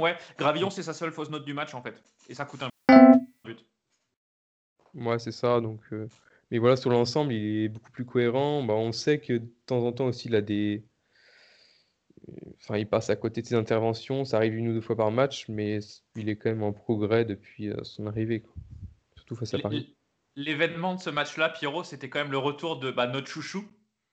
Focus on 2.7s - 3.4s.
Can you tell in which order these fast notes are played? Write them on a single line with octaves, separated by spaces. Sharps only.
C4 E5 B3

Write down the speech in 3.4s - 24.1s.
but. Ouais, c'est ça. Donc, euh, mais voilà, sur l'ensemble, il est beaucoup plus cohérent. Bah, on sait que de temps en temps aussi, il a des, enfin, il passe à côté de ses interventions. Ça arrive une ou deux fois par match, mais il est quand même en progrès depuis son arrivée, surtout face à Paris. L'événement de ce match-là, Pierrot, c'était quand même le retour de bah, notre chouchou,